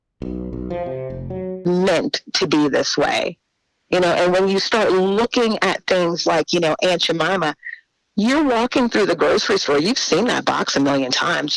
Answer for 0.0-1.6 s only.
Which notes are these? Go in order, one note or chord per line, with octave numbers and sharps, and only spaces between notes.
B1
B1
F3
C3
F1
F#3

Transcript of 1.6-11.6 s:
meant to be this way. You know, and when you start looking at things like, you know, Aunt Jemima, you're walking through the grocery store, you've seen that box a million times.